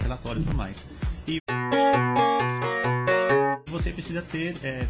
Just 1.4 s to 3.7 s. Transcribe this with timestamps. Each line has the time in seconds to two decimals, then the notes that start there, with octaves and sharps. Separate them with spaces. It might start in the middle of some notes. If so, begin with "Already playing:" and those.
1.48 B2
1.72 A#3 C#4
1.93 B2
2.16 A#3 C#4
2.40 B2
2.62 F#3 A#3
2.84 B2
3.07 F#3 A#3
3.29 C#3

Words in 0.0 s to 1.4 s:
relatório e tudo mais. E